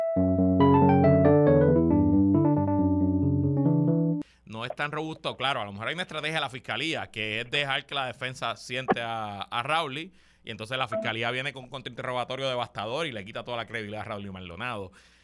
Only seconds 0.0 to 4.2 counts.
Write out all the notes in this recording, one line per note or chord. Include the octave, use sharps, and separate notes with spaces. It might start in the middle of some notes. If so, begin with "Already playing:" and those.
Already playing: E5
F#2
F#2
C#3 B5
A5
F#2
G5
D3 E5
D3 D5
E2 C#5
B4
E2
E4
G2 D4
G2
D3 E4
D4
G2 D4
D4
F#2
F#2
C#3
C#3
C#4
E3 D4
E3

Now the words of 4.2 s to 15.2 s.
no es tan robusto, claro, a lo mejor hay una estrategia de la fiscalía que es dejar que la defensa siente a, a y entonces la fiscalía viene con un contrainterrogatorio devastador y le quita toda la credibilidad a Rowley Maldonado.